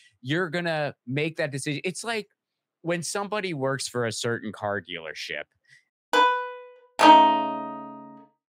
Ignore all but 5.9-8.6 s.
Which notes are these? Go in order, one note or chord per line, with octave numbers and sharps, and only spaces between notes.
B4
C#3 A3 D#4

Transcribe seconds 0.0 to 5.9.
you're gonna make that decision it's like when somebody works for a certain car dealership